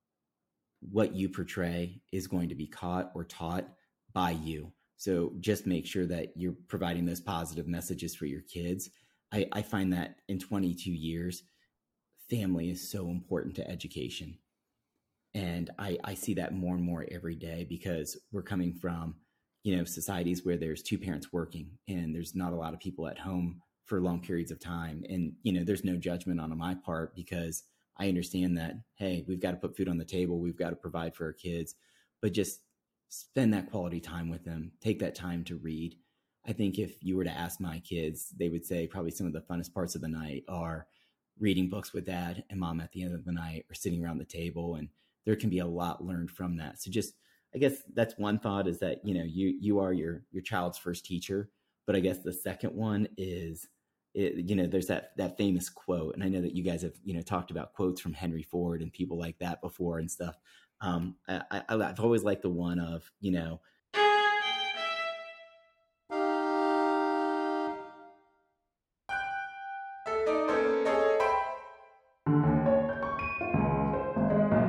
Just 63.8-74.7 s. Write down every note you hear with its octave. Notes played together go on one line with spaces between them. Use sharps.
G#4
G5
E5
D#4 G4 F5
G5 F#6 G6
A4 E5
D#4 D5 D#5
A#3 B3 C#4 A4 C5
G#4 A4 C#5 D#5
C5 E5 G5 B5
D3
D#2
C#5
G6
C#6
D#7
F4
C#2
C5
G#1
G#3
B1